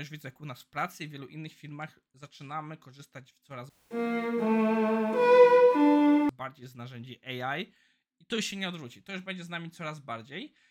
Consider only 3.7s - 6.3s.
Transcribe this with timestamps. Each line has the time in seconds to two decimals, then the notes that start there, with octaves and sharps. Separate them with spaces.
3.93 A#3
4.40 A3
5.16 B4
5.72 D4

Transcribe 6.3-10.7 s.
bardziej z narzędzi AI i to już się nie odwróci. To już będzie z nami coraz bardziej.